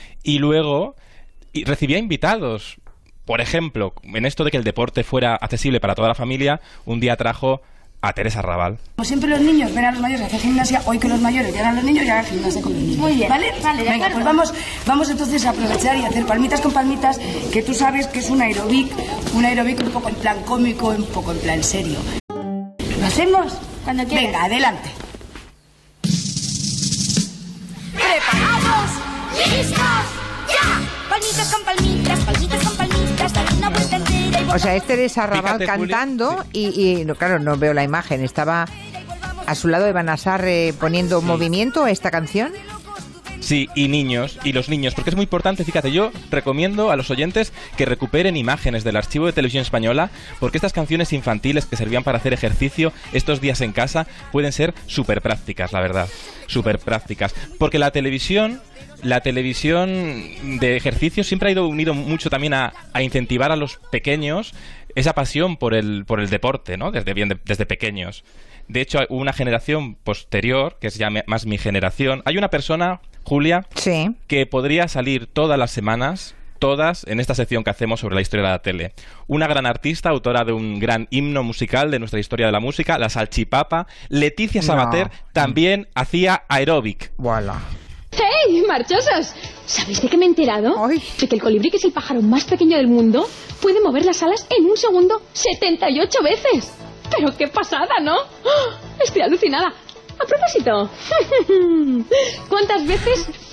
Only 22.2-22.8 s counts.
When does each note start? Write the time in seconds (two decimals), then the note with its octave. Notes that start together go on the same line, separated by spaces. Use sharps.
22.30 G#4
22.36 D4
22.42 G3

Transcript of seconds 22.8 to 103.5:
¿Lo hacemos? Cuando quieras. Venga, adelante. ¡Preparados! ¡Listos! Palmitas con palmitas, palmitas con palmitas, dale una vuelta entera y O sea, es Raval Fíjate, Julia, cantando y, y, no, claro, no veo la imagen. Estaba a su lado de Vanasarre poniendo movimiento a esta canción. Sí, y niños, y los niños, porque es muy importante, fíjate, yo recomiendo a los oyentes que recuperen imágenes del archivo de televisión española, porque estas canciones infantiles que servían para hacer ejercicio estos días en casa pueden ser súper prácticas, la verdad, súper prácticas, porque la televisión... La televisión de ejercicio siempre ha ido unido mucho también a, a incentivar a los pequeños esa pasión por el, por el deporte, ¿no? Desde, bien de- desde pequeños. De hecho, hubo una generación posterior, que es ya más mi generación. Hay una persona, Julia, Sí. que podría salir todas las semanas, todas, en esta sección que hacemos sobre la historia de la tele. Una gran artista, autora de un gran himno musical de nuestra historia de la música, la salchipapa. Leticia No. Sabater también hacía aeróbic. Voilà. ¡Hey, marchosos! ¿Sabéis de qué me he enterado? Ay. De que el colibrí, que es el pájaro más pequeño del mundo, puede mover las alas en un segundo 78 veces. ¡Pero qué pasada, ¿no? ¡Ah! Estoy alucinada. A propósito, ¿cuántas veces